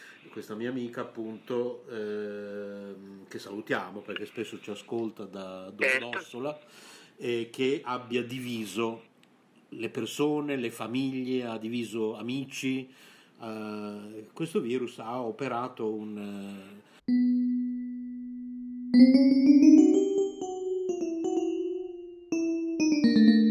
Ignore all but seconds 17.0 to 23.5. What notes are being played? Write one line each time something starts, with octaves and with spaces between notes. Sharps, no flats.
B3
B3
C4
C#4
C#4
D4
D#4
F#4
G4
G4
F#4
F4
E4
F#4
F4
E4
D#4
D4
A#3
A3
A#3